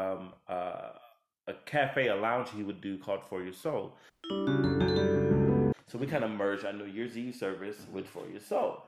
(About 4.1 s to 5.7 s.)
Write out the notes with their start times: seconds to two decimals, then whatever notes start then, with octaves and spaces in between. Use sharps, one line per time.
4.24 E4
4.30 G3 D4
4.47 C#3 F#4
4.64 F#2 A4
4.80 F#2 G4
4.88 A4
4.96 G3 G4
5.14 C#3
5.31 C#2
5.48 B3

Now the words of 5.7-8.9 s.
So we kind of merged our New Year's Eve service with For Your Soul.